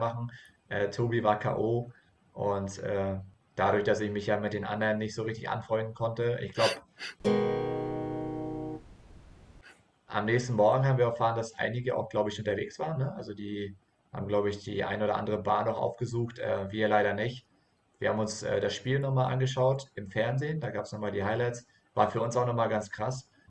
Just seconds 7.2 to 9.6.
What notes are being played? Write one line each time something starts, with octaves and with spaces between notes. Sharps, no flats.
B2 D#3 G#3